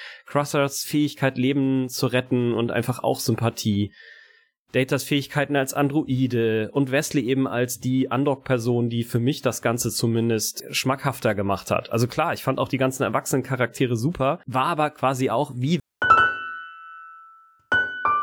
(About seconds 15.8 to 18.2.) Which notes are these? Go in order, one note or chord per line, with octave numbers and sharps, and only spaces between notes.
F#6
E6
F#6
F#6
D6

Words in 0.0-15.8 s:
Crossers Fähigkeit, Leben zu retten und einfach auch Sympathie, Datas Fähigkeiten als Androide und Wesley eben als die Undock-Person, die für mich das Ganze zumindest schmackhafter gemacht hat. Also klar, ich fand auch die ganzen erwachsenen Charaktere super, war aber quasi auch wie